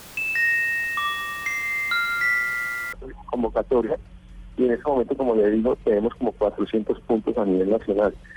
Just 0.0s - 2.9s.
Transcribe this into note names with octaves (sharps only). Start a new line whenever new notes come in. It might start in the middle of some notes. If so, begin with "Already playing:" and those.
E7
A#6
D6
C7
F6
B6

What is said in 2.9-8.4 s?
convocatoria y en ese momento, como le digo, tenemos como 400 puntos a nivel nacional.